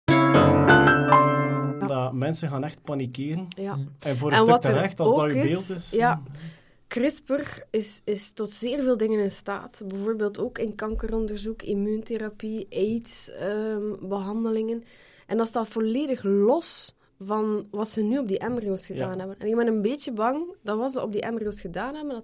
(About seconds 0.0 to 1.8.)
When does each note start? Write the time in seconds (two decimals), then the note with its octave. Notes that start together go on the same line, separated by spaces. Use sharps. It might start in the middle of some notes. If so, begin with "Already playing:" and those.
0.08 C#3 C4 E4 C#5 F5
0.34 F#1 D3 C#5 D#6 E6
0.68 C#2 A5 D#6 F#6
0.87 E6 G6
1.08 D5 C6